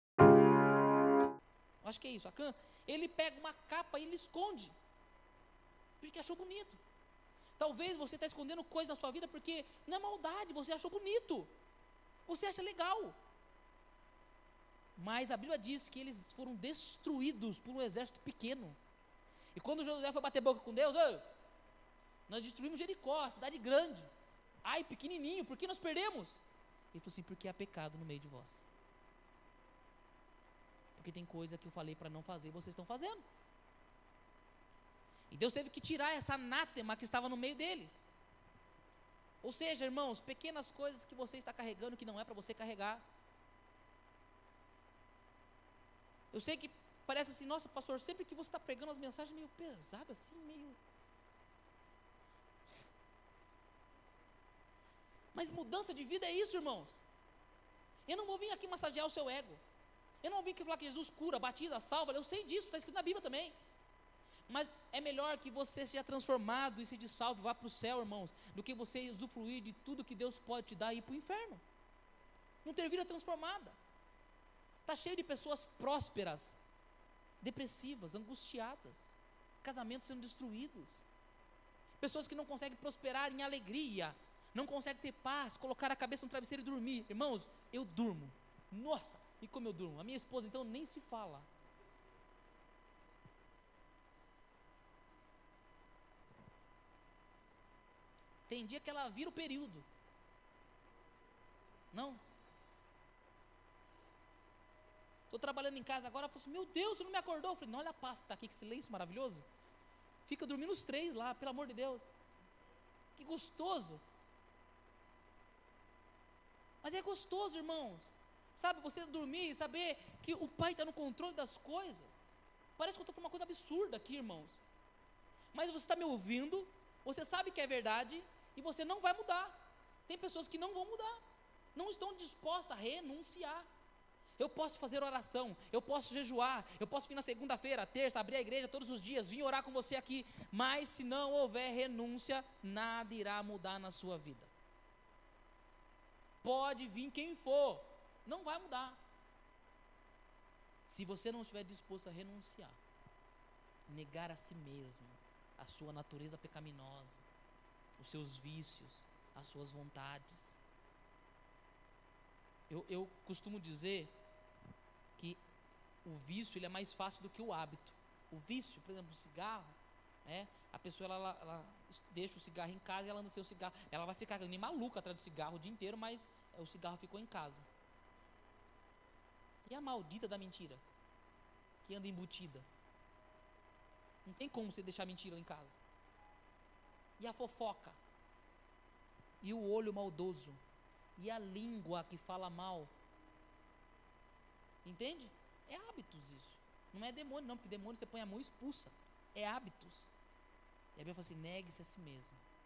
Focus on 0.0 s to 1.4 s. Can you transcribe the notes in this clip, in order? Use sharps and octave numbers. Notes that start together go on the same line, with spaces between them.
C#3 G#3 F4 G4